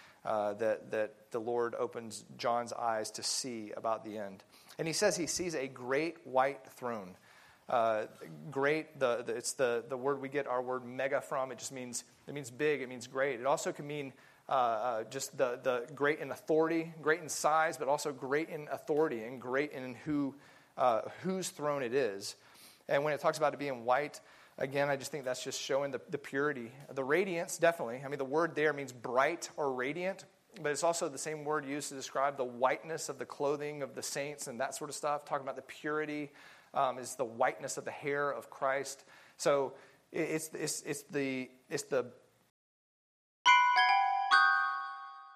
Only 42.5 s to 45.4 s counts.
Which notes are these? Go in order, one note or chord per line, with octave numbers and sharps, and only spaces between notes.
B5 C6 F#6 C7 D7
F#5 G#6 G7
G5
C#6 D#6 F#6 G6